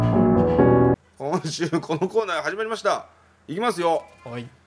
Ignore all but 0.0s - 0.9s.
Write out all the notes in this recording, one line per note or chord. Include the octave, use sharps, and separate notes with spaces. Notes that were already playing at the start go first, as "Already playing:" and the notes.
Already playing: A#1
A#2 F#3
E2
B2 G3 C#4 F#4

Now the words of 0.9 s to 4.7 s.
今週このコーナー始まりました。いきますよ。はい。